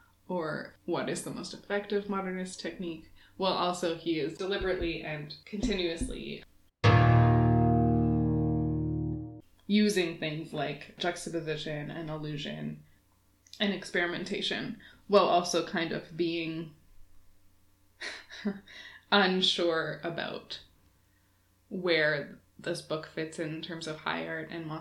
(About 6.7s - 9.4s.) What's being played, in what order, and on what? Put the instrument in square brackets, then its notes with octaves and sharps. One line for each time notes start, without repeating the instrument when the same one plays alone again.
[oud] D#2 A#2 D#3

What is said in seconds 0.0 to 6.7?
or what is the most effective modernist technique while also he is deliberately and continuously